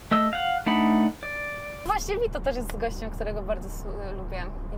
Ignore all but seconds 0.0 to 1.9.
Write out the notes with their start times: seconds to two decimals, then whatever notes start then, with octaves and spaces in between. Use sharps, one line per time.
0.11 A3 D#5 E6
0.33 F5 F#5
0.66 A3 D4 D#4 F#5 B5
1.23 D5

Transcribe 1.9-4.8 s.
właśnie, Vito też jest gościem, którego bardzo lubię i